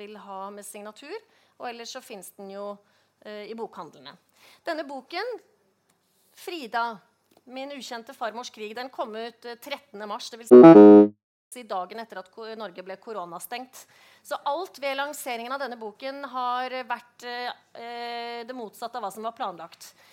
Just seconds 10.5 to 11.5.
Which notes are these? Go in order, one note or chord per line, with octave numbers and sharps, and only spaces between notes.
B2
E3
G#2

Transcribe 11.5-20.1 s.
Si dagen etter at Norge ble koronastengt. Så alt ved lanseringen av denne boken har vært eh, det motsatte av hva som var planlagt.